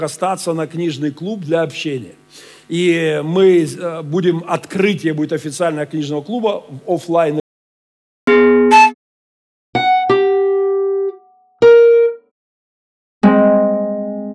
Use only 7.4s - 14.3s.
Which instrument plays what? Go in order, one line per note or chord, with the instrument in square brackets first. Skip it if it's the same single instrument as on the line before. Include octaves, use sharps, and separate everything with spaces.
[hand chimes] B3 G#4
[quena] A5
[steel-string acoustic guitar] F#5
G4
A#4
[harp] G#3 C4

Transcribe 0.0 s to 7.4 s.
остаться на книжный клуб для общения. И мы э, будем, открытие будет официального книжного клуба в офлайн